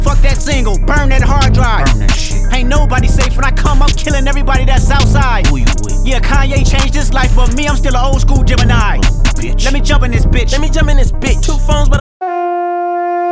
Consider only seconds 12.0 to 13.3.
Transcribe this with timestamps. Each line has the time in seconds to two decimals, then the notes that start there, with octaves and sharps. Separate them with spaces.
12.21 F#4
12.28 F4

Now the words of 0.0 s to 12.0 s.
fuck that single, burn that hard drive. Burn that shit. Ain't nobody safe when I come, I'm killing everybody that's outside. Who you with? Yeah, Kanye changed his life, but me, I'm still an old school Gemini. Bitch. Let me jump in this bitch. Let me jump in this bitch. Two phones, but